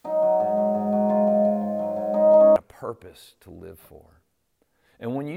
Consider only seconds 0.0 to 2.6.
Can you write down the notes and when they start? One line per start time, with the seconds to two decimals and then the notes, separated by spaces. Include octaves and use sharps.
0.04 F#3 D#4
0.22 F#3
0.40 G#2
0.57 F#3
0.75 G#2
0.92 F#3
1.09 G#2 F4
1.27 G#2
1.45 G#2
1.61 G#2
1.79 F#3
1.96 G#2
2.14 G#3 D#4
2.31 G#3 D#4
2.40 C#4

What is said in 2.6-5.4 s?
a purpose to live for. And when you